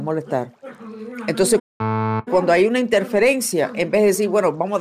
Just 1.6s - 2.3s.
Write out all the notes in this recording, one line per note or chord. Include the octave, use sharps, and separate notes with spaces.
A2